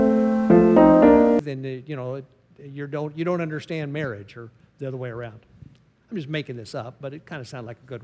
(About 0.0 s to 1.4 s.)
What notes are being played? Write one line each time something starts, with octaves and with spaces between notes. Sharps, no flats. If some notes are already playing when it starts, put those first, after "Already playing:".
Already playing: A3 C4
F3 A3
C4 D#4
A#3 D4